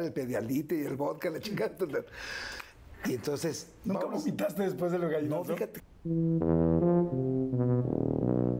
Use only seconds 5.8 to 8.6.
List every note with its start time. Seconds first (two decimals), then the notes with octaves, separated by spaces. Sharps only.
6.05 E3
6.41 E2
6.81 F3
7.12 C3
7.52 B2
7.84 D#1
8.21 B1